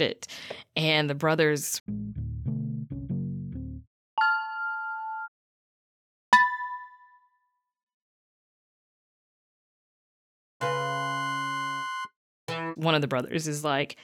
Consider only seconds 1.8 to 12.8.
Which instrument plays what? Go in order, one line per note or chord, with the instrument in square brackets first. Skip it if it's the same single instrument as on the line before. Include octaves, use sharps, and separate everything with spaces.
[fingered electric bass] A1 G#3
D2 A2
B2 D3 A3
G1 C2 C#4
F#1 C#3 F#3 A#3
D1 C4
[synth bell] A5 F6
[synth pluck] B5 A6
[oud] C#3 B4 [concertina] C6 F#6
[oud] E3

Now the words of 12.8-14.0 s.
one of the brothers is like,